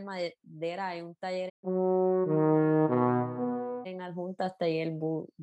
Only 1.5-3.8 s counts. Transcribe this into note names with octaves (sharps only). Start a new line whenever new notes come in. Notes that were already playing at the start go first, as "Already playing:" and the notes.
F#3
D#3
B2
B3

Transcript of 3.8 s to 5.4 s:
en Adjunta, hasta ahí el bu,